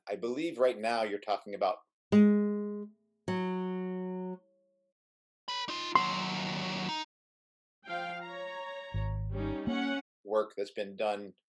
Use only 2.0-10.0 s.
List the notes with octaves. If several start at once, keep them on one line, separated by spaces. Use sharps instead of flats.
G#3
F#3
A#4 B5
D#4 F4
D#2 F#3 C6
D#4
F3 F5 G5
C#5 A#5
G#1
G3 C#4 D#4
A#3 C#4 F#5